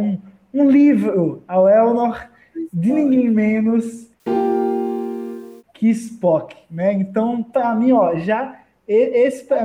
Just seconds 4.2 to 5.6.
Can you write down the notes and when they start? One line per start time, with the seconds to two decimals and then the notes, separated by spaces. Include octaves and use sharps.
4.26 A#3 F4 G4